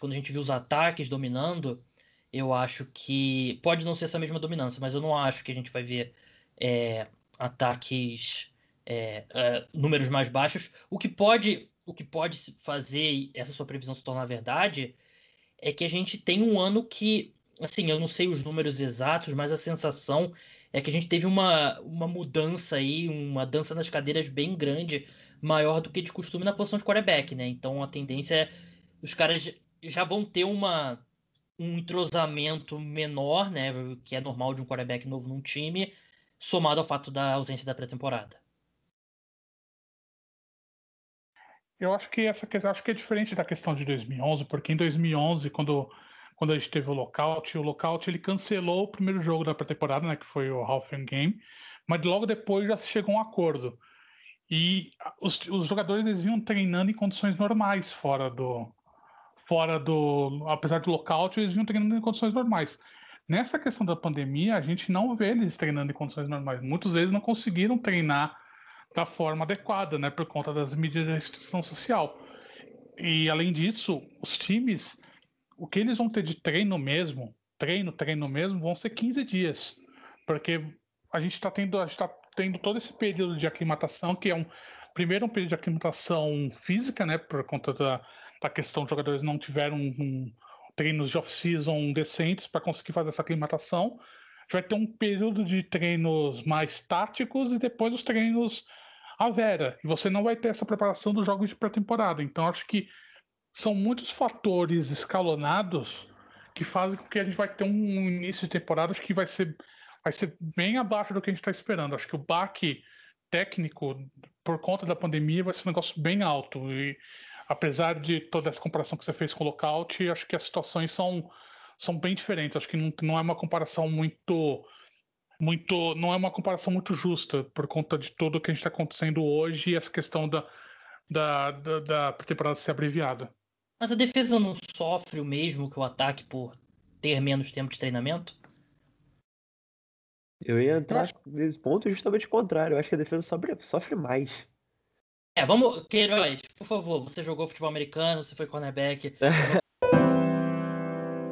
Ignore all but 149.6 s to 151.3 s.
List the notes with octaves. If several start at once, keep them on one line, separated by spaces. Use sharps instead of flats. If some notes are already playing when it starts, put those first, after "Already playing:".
B4
E3 G3 B3 C4 C5